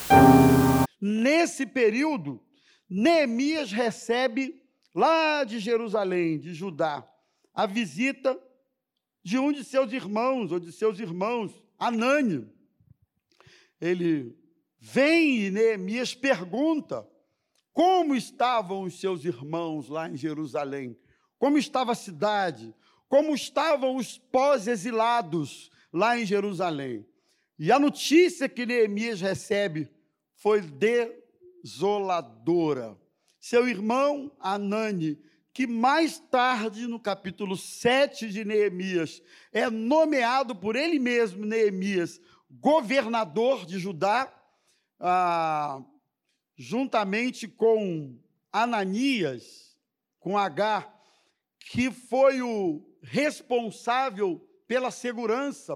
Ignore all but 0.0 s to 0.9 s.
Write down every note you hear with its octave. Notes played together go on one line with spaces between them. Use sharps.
F#1 E2 C3 G5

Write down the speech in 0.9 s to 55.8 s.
Nesse período, Neemias recebe lá de Jerusalém, de Judá, a visita de um de seus irmãos, ou de seus irmãos, Anani. Ele vem e Neemias pergunta como estavam os seus irmãos lá em Jerusalém, como estava a cidade, como estavam os pós-exilados lá em Jerusalém. E a notícia que Neemias recebe foi desoladora. Seu irmão Anani, que mais tarde, no capítulo 7 de Neemias, é nomeado por ele mesmo, Neemias, governador de Judá, ah, juntamente com Ananias, com H, que foi o responsável pela segurança,